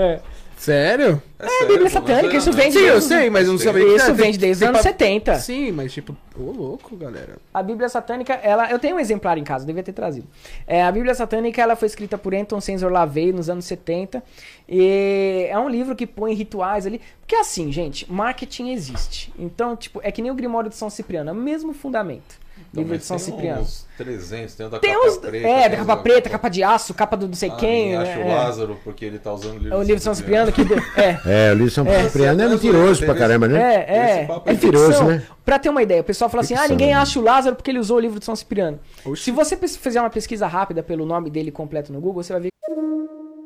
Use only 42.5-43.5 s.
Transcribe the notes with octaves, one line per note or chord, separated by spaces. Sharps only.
D#5
E4
D#4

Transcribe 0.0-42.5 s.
É. Sério? É, É, sério, Bíblia satânica, isso sei vem Sim, eu sei, mas eu não sabia Isso tem- vem desde os tem anos pa- 70. Sim, mas tipo, ô louco, galera. A Bíblia Satânica, ela, eu tenho um exemplar em casa, devia ter trazido. É, a Bíblia Satânica, ela foi escrita por Anton Sensor Lavey nos anos 70 e é um livro que põe rituais ali, porque assim, gente, marketing existe. Então, tipo, é que nem o Grimório de São Cipriano, é o mesmo fundamento. Livro de São tem Cipriano. uns 300, tem o da Tem capa os, preta. é, da capa o preta, capa de aço, capa do não sei Ah, quem. Acho é, o Lázaro, porque ele tá usando o livro é o livro de São Cipriano que deu, é. É, o livro de São Cipriano é É, mentiroso pra caramba, né? É, é. É é mentiroso, né? Pra ter uma ideia, o pessoal fala assim: ah, ninguém né? acha o Lázaro porque ele usou o livro de São Cipriano. Oxi. Se você fizer uma pesquisa rápida pelo nome dele completo no Google, você vai ver